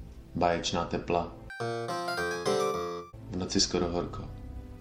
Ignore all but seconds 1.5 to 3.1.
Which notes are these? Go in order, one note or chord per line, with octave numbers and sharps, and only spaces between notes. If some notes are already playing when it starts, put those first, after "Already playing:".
Already playing: G5
A#2
F3 C4
F5
F2 G5
G#5
D3 G3 C4 C6
D6
F2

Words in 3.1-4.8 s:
v noci skoro horko.